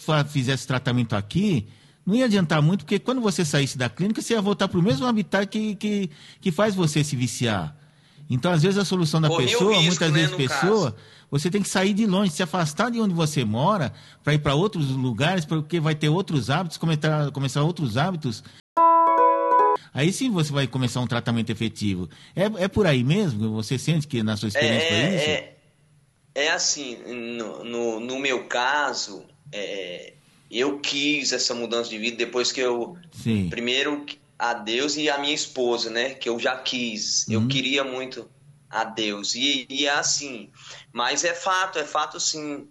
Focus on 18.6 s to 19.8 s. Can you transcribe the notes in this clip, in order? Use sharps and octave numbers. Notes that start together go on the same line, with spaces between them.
E4
C#5
B4
B4
G#4